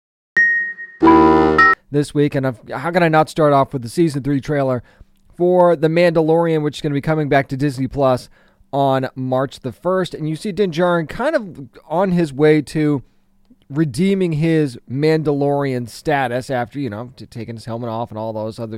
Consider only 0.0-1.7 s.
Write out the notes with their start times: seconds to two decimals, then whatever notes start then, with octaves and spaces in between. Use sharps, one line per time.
0.37 A#6
1.03 D#2 E4 B5
1.58 E6 A#6